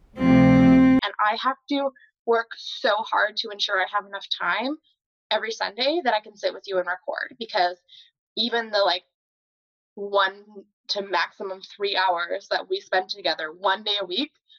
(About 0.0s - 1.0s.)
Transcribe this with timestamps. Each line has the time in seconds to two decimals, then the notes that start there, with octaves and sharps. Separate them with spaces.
0.20 D2 C3 F3 C4